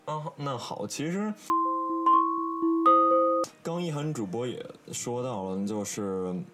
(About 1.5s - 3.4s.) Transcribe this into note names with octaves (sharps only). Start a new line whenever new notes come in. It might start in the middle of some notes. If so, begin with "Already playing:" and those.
Already playing: E4 C6
C5
E4
C6
E4 C#6
E4
E4
C5 D#6
C5